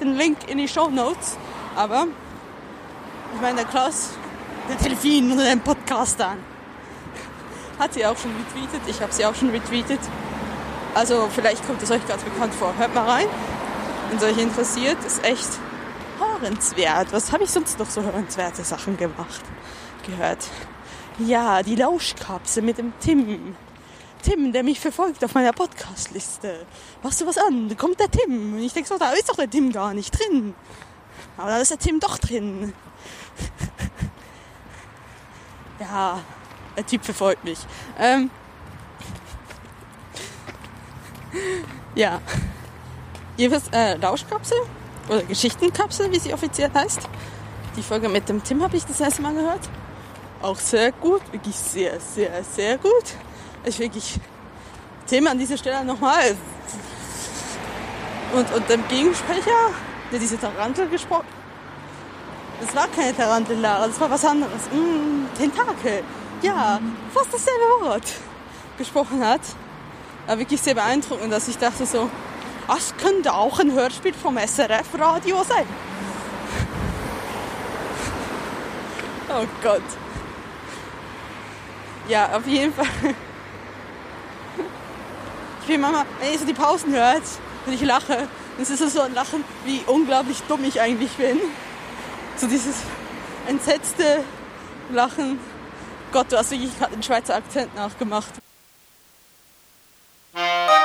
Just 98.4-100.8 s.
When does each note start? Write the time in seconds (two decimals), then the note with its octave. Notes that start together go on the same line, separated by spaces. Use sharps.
100.36 F3 F4
100.68 D#4 D#5 G5 D#6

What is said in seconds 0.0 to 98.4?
den Link in die Show Notes, aber ich meine, der Klaus, der Delfin unter den Podcastern, hat sie auch schon retweetet. Ich habe sie auch schon retweetet. Also vielleicht kommt es euch ganz bekannt vor. Hört mal rein, wenn es euch interessiert. Ist echt hörenswert. Was habe ich sonst noch so hörenswerte Sachen gemacht, gehört? Ja, die Lauschkapsel mit dem Tim. Tim, der mich verfolgt auf meiner Podcast-Liste. Machst du was an? Da kommt der Tim. Und ich denke so, da ist doch der Tim gar nicht drin. Aber da ist der Tim doch drin. Ja, der Typ verfolgt mich. Ähm, ja. Jedenfalls äh, Lauschkapsel oder Geschichtenkapsel, wie sie offiziell heißt. Die Folge mit dem Tim habe ich das erste Mal gehört. Auch sehr gut, wirklich sehr, sehr, sehr gut. Ich wirklich Thema an dieser Stelle nochmal. Und, und dem Gegensprecher, der diese Tarantel gesprochen das war keine Tarantel, Lara, das war was anderes. Mm, Tentakel. Ja, fast dasselbe Wort gesprochen hat. War wirklich sehr beeindruckend, dass ich dachte so, das könnte auch ein Hörspiel vom SRF-Radio sein. Oh Gott. Ja, auf jeden Fall. Ich will Mama, wenn ihr so die Pausen hört und ich lache, das ist so ein Lachen, wie unglaublich dumm ich eigentlich bin. So dieses entsetzte Lachen. Gott, du hast wirklich gerade den Schweizer Akzent nachgemacht.